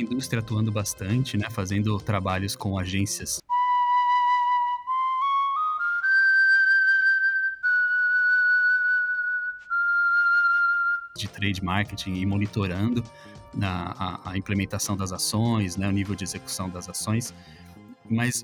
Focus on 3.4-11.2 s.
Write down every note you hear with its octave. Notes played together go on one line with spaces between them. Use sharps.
B5
C6
C#6
D#6
F6
G6
F#6
F6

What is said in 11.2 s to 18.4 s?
de trade marketing e monitorando a, a, a implementação das ações, né? O nível de execução das ações. Mas,